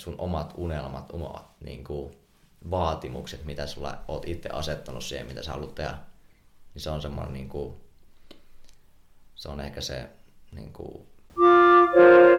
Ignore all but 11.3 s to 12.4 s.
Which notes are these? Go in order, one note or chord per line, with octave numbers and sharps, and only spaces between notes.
F4 D6
F4 A#4 C5 C#5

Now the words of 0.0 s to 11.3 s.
sun omat unelmat, omat niin kuin, vaatimukset, mitä sulla oot itse asettanut siihen, mitä sä haluat tehdä. Niin se on semmoinen niin kuin, se on ehkä se, niin kuin,